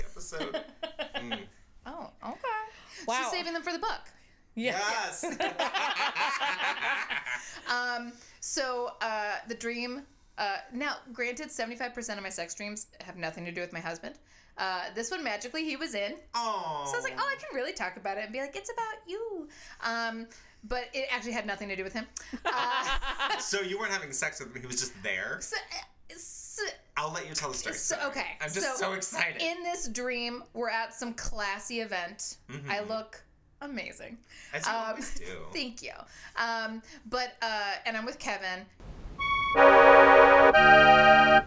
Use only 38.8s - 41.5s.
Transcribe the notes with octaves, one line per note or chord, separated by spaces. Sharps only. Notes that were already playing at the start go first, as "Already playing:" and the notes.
C#6
C#4 G4 A#4 B4 C#5 D#5
D2 D#5 G5 F6 G6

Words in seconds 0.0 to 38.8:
episode. oh, okay. Wow. She's saving them for the book. Yeah. yes. Um, so uh, the dream. Uh, now, granted, seventy-five percent of my sex dreams have nothing to do with my husband. Uh, this one magically he was in, Oh. so I was like, oh, I can really talk about it and be like, it's about you. Um, but it actually had nothing to do with him. Uh, So you weren't having sex with him; he was just there. so, uh, so, I'll let you tell the story. so- okay, I'm just so, excited. In this dream, we're at some classy event. I look amazing. As you Um, always do. Thank you. Um, but uh, and I'm with Kevin,